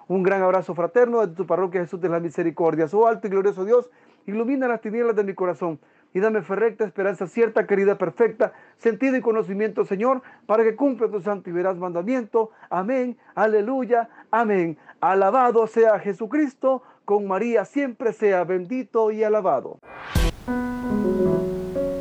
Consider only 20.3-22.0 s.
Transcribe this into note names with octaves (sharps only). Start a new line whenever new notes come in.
B3
B3
G#3
F#3
F#3
E3
F#3
C#4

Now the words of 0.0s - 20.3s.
Un gran abrazo fraterno de tu parroquia Jesús de la Misericordia. Oh alto y glorioso Dios, ilumina las tinieblas de mi corazón y dame fe recta, esperanza cierta, querida, perfecta, sentido y conocimiento, Señor, para que cumpla tu santo y veraz mandamiento. Amén, aleluya, amén. Alabado sea Jesucristo, con María siempre sea bendito y alabado.